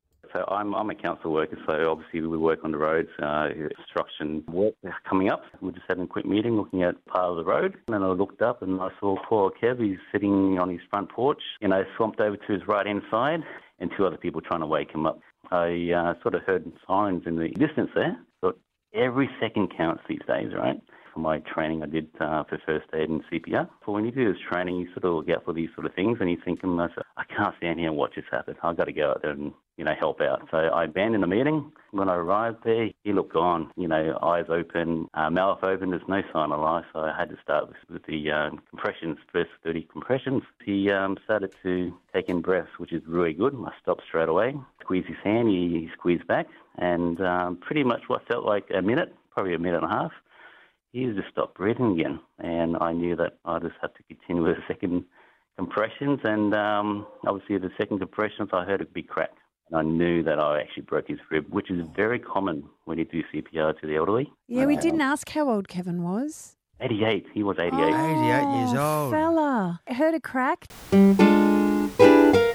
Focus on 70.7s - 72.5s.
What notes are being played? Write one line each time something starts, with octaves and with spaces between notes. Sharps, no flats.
G3
G#3 D4 F4 A4
D4 E4 F4 G4 G#4 B4
A#4 F5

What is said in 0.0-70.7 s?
So I'm, I'm a council worker, so obviously we work on the roads, uh, construction work coming up. We're just having a quick meeting looking at part of the road. And I looked up and I saw poor Kev, he's sitting on his front porch, you know, slumped over to his right hand side and two other people trying to wake him up. I uh, sort of heard sirens in the distance there. Thought every second counts these days, right? For my training I did uh, for first aid and CPR. So when you do this training, you sort of look out for these sort of things and you think I can't stand here and watch this happen. I've got to go out there and you know, help out. So I abandoned the meeting. When I arrived there, he looked gone, you know, eyes open, uh, mouth open, there's no sign of life. So I had to start with, with the um, compressions, first 30 compressions. He um, started to take in breaths, which is really good. I stopped straight away, squeezed his hand, he, he squeezed back, and um, pretty much what felt like a minute, probably a minute and a half, he just stopped breathing again. And I knew that I just had to continue with the second compressions. And um, obviously, the second compressions, I heard a big crack. And I knew that I actually broke his rib, which is very common when you do CPR to the elderly. Yeah, we didn't ask how old Kevin was. 88, he was 88. 88 years Oh, old. Fella. I Heard a crack.